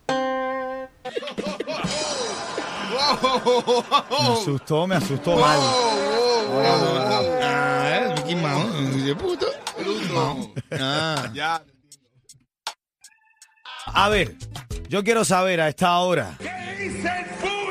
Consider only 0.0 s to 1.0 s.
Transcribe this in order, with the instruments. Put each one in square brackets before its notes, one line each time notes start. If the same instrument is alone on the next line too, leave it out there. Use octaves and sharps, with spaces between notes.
[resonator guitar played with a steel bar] C4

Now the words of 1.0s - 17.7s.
Me asustó, me asustó mal. Ah, es Mickey Mouse. Dice, puto. Mouse. Ah. ya. A ver, yo quiero saber a esta hora.